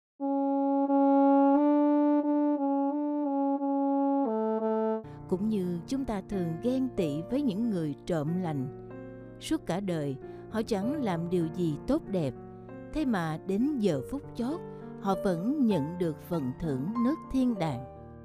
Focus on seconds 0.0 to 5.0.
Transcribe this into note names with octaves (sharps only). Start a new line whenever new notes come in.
C#4
C#4
D4
D4
C#4
D4
C#4
C#4
A3
A3